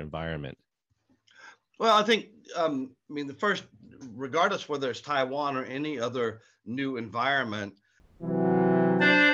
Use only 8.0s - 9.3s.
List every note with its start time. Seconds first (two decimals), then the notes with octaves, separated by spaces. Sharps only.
8.22 C3 E3 F#3
9.00 D4 C5 D5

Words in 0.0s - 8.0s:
environment? Well, I think, um, I mean, the first, regardless whether it's Taiwan or any other new environment,